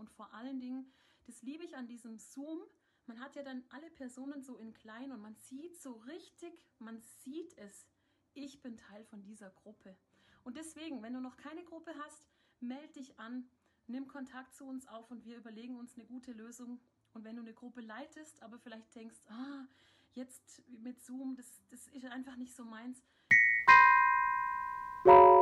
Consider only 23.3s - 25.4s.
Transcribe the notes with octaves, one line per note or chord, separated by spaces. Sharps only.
A#6 B6 C#7
B5 C6 G6 A#6 C7 D#7
F#4 G#4 C#5 F5 A#5 B5